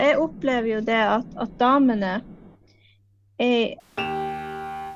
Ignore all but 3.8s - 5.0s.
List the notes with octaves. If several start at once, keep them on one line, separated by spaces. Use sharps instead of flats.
D#2 G4 E7 F7